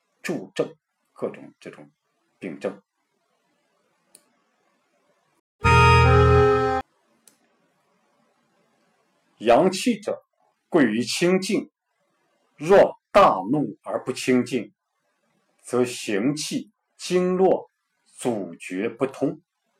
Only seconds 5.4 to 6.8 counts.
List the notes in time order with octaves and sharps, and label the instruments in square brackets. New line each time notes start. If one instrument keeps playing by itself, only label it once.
[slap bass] E2 B2 [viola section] G#4 [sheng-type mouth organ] A#4 D#6
[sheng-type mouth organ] C4